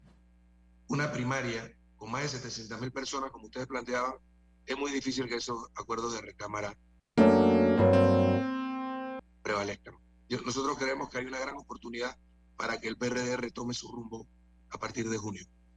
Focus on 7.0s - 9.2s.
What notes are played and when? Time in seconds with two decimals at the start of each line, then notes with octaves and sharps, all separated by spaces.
7.17 F#2 F#3 A3 A#3 D4
7.77 G2 F#3 A#3 C4
7.93 C4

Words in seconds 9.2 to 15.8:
prevalezcan. Nosotros creemos que hay una gran oportunidad para que el PRD retome su rumbo a partir de junio.